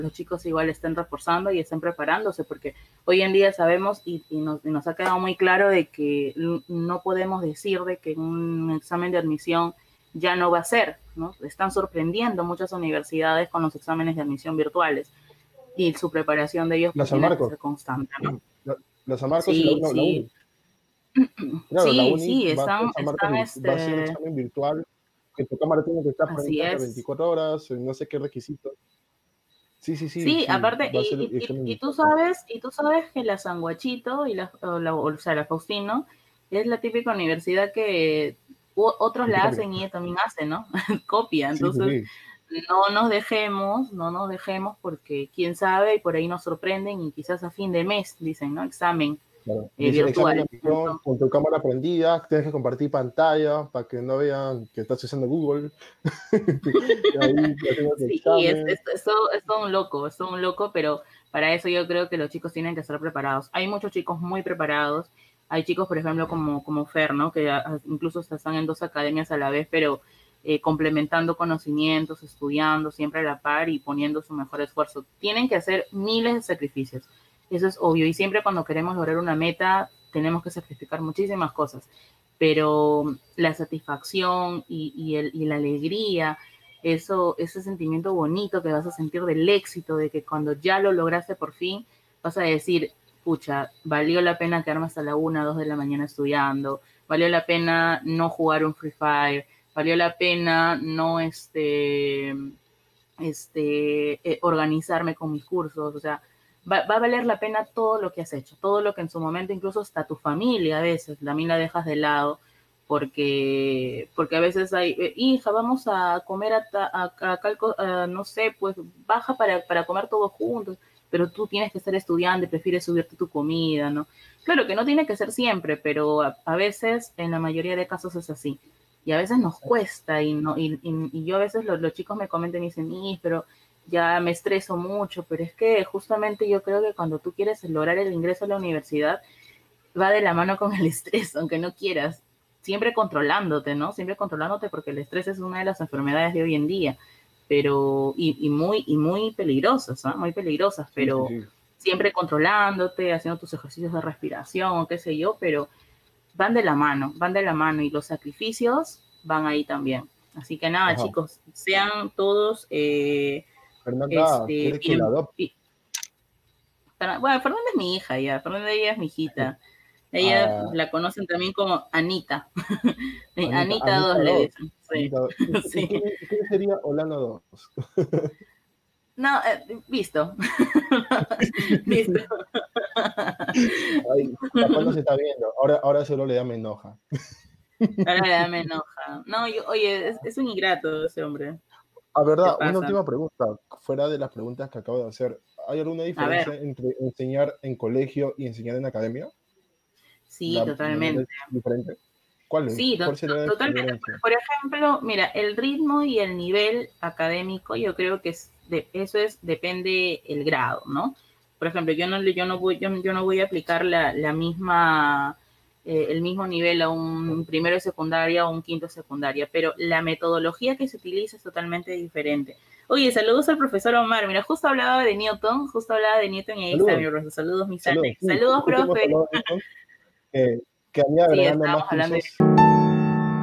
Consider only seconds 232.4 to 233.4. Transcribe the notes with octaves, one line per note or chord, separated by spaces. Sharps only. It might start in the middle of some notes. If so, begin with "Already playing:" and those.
Already playing: D#3 F#3 A3
A5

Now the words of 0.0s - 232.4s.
los chicos igual estén reforzando y estén preparándose, porque hoy en día sabemos y, nos, nos, ha quedado muy claro de que no podemos decir de que un examen de admisión ya no va a ser, ¿no? Están sorprendiendo muchas universidades con los exámenes de admisión virtuales y su preparación de ellos pues, tiene que ser constante. La, San Marcos y la, sí sí, sí, están, están este... Va a ser un examen virtual, que tu cámara tiene que estar Así 24 horas, no sé qué requisitos. Sí, sí, sí. Sí, aparte, y, tú sabes, y tú sabes que la Sanguachito y la, o, sea, la Faustino es la típica universidad que otros la hacen y ella también hace, ¿no? Copia. Entonces, no nos dejemos, no nos dejemos porque quién sabe y por ahí nos sorprenden y quizás a fin de mes dicen, ¿no? Examen eh, virtual. Con tu cámara prendida, tienes que compartir pantalla para que no vean que estás usando Google. sí, es, todo un loco, es todo un loco, pero para eso yo creo que los chicos tienen que estar preparados. Hay muchos chicos muy preparados. Hay chicos, por ejemplo, como, como Fer, ¿no? Que incluso están en dos academias a la vez, pero eh, complementando conocimientos, estudiando siempre a la par y poniendo su mejor esfuerzo. Tienen que hacer miles de sacrificios. Eso es obvio. Y siempre cuando queremos lograr una meta, tenemos que sacrificar muchísimas cosas. Pero la satisfacción y, el, y la alegría, eso, ese sentimiento bonito que vas a sentir del éxito, de que cuando ya lo lograste por fin, vas a decir, pucha, valió la pena quedarme hasta la una, dos de la mañana estudiando, valió la pena no jugar un Free Fire, valió la pena no este, este, eh, organizarme con mis cursos, o sea, va, a valer la pena todo lo que has hecho, todo lo que en su momento, incluso hasta tu familia a veces, también la dejas de lado, porque, porque a veces hay, eh, hija, vamos a comer a, a, no sé, pues baja para, para comer todos juntos, pero tú tienes que estar estudiando y prefieres subirte tu comida, ¿no? Claro que no tiene que ser siempre, pero a veces, en la mayoría de casos es así y a veces nos cuesta y, no, y, yo a veces los chicos me comentan y dicen, pero ya me estreso mucho, pero es que justamente yo creo que cuando tú quieres lograr el ingreso a la universidad, va de la mano con el estrés, aunque no quieras, siempre controlándote, ¿no? Siempre controlándote porque el estrés es una de las enfermedades de hoy en día, pero, y, muy, y muy peligrosas, ¿no? Muy peligrosas, pero siempre controlándote, haciendo tus ejercicios de respiración o qué sé yo, pero van de la mano, van de la mano y los sacrificios van ahí también. Así que nada, chicos, sean todos... Eh, Fernanda, este, que la bueno, Fernanda es mi hija ya, Fernanda ella es mi hijita. Ella ah. la conocen también como Anita. Anita, 2 le dicen. Sí. ¿Qué, sería Holanda 2? No, eh, visto. visto. Ay, no se está viendo. Ahora, ahora solo le da me enoja. Ahora le da me enoja. No, oye, es, un ingrato ese hombre. A verdad, una última pregunta, fuera de las preguntas que acabo de hacer. ¿Hay alguna diferencia entre enseñar en colegio y enseñar en academia? Sí, totalmente. ¿Diferente? ¿Cuál es? Sí, totalmente. Por ejemplo, mira, el ritmo y el nivel académico, yo creo que es de, eso es, depende el grado, ¿no? Por ejemplo, yo no, yo no, voy, yo, no voy a aplicar la, la misma, eh, el mismo nivel a un primero de secundaria o un quinto de secundaria, pero la metodología que se utiliza es totalmente diferente. Oye, saludos al profesor Omar. Mira, justo hablaba de Newton, justo hablaba de Newton y ahí está mi profesor. Saludos, mis Saludos, saludos profe. Eh, que había sí, más cursos